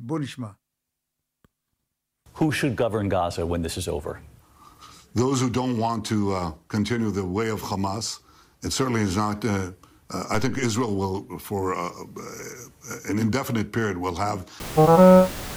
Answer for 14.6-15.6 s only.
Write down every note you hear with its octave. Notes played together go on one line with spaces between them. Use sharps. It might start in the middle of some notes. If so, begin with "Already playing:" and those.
D#3
E3
F#3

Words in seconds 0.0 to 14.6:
בוא נשמע. Who should govern Gaza when this is over? Those who don't want to uh, continue the way of Hamas. It certainly is not. Uh, uh, I think Israel will, for uh, uh, an indefinite period, will have